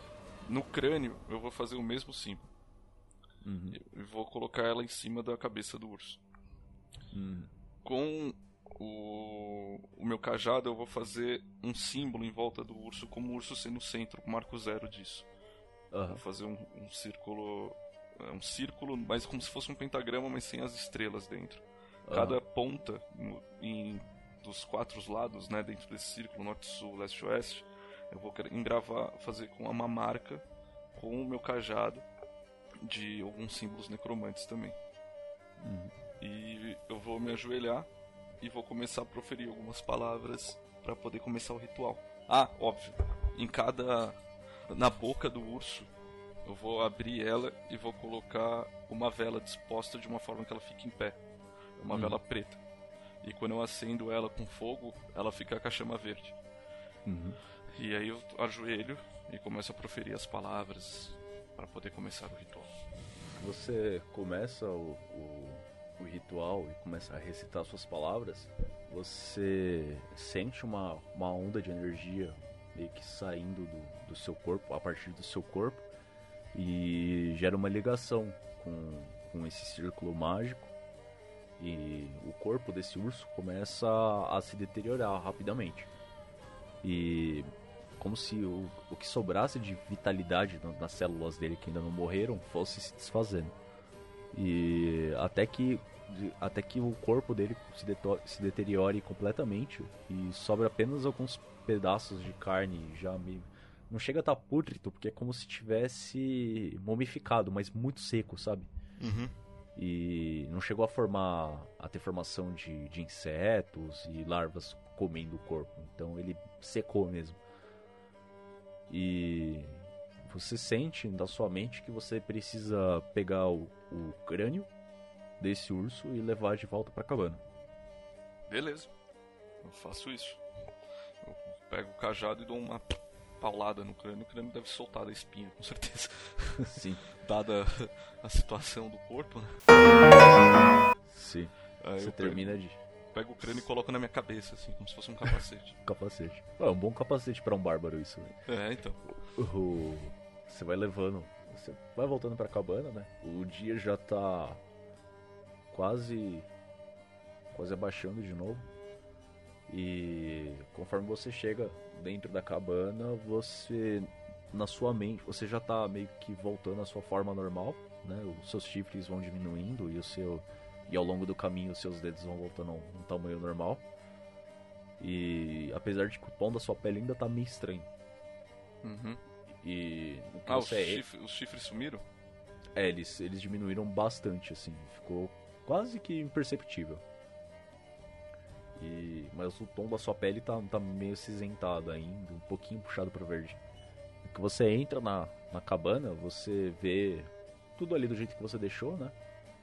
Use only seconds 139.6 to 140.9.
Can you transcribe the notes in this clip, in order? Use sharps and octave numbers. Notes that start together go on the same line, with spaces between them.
E2 A#4
A#3
D#3
C#5
D#3 B4
G#2
A#1